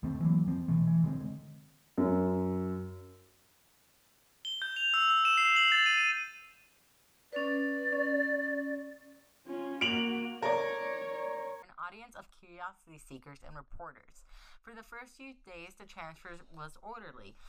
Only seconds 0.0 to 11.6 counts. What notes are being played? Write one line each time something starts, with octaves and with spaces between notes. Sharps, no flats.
D2 D3 A3 C4
E3 F#3 A#3
F3 C4
B2 E3 A3
E3
D3 G#3 C4
F#2
G7
G6
F7
E6
E6
E7
C7
F#7
A6
D#7
D#7
C#4 B4 D5
C#4
C#4 F4
A#3 F#4 D7 F7 F#7
A#4 C#5 D5